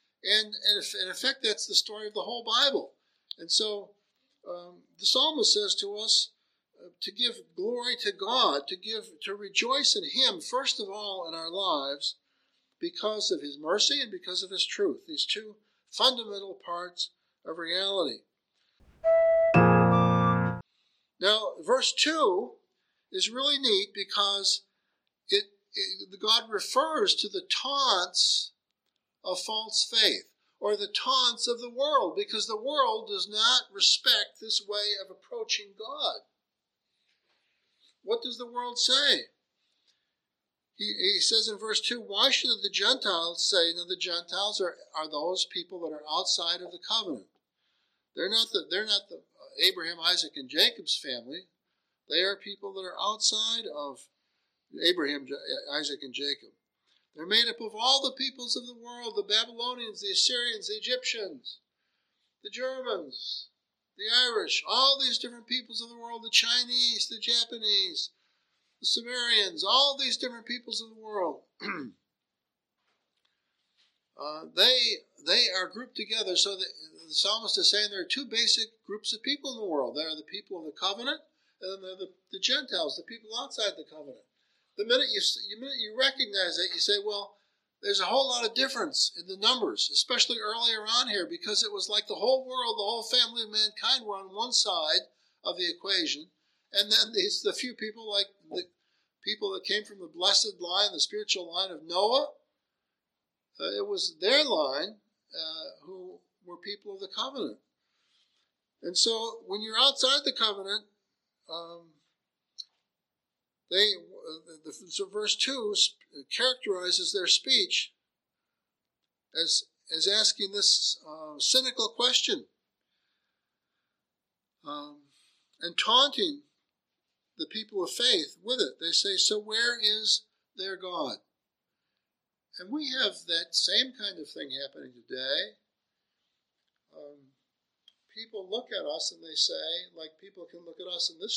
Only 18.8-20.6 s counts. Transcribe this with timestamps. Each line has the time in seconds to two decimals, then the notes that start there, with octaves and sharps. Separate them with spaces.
19.03 E5
19.54 F2 A#2 G#4 E7
19.90 D6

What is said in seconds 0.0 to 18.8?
And, and in effect, that's the story of the whole Bible. And so um, the psalmist says to us uh, to give glory to God, to give, to rejoice in Him first of all in our lives, because of His mercy and because of His truth. These two fundamental parts of reality.